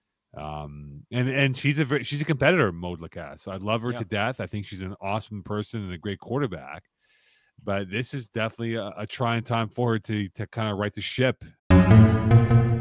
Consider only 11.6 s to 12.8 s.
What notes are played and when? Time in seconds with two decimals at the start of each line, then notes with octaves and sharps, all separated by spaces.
11.70 F#2
11.91 A2
12.31 A#2
12.51 A#2